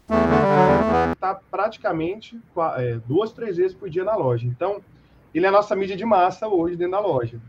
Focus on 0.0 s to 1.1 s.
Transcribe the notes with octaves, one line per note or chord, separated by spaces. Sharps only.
E2 A3
D3 A3
G3
D3
F#3
E2 G3
A3
E2
B3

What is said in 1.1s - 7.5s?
está praticamente é, duas, três vezes por dia na loja. Então, ele é a nossa mídia de massa hoje dentro da loja.